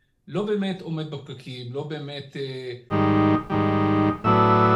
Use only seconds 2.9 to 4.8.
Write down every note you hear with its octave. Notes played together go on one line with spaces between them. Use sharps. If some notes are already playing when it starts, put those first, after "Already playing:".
Already playing: G#2 D#3 G3
G#2 D#3 G3
A2 F#3 B3 D4 E5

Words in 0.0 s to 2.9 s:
לא באמת עומד בפקקים, לא באמת אה,